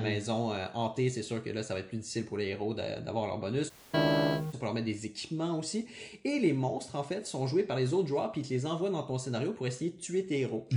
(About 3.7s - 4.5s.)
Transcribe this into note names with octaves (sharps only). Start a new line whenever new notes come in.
C#2 D#3 D4 E4